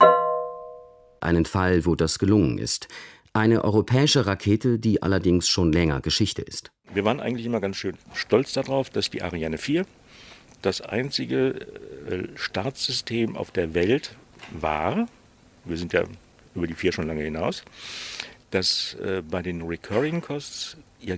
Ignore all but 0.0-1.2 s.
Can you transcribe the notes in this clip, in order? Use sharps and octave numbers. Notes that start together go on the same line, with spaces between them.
B4 D#5 F5 C6